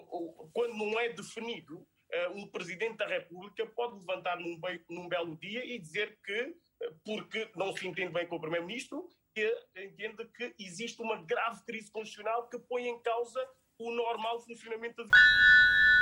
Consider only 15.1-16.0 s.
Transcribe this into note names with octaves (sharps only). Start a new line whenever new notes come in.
F#6 G#6 A6